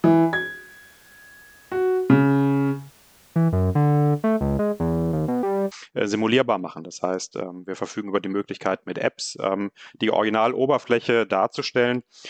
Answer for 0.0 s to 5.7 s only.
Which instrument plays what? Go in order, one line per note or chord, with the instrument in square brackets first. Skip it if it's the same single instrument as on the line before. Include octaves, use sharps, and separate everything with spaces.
[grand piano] E3
G#6
F#4
C#3
[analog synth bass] E3
F#2
D3
A3
C#2
G#3
E2
D#2
B2
G3